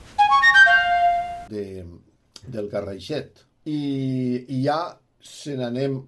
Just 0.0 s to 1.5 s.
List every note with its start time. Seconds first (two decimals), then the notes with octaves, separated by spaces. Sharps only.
0.18 G#5
0.30 C#6
0.42 A#6
0.54 G6
0.66 F5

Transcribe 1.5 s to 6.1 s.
de, del Carraixet. I, i ja se n'anem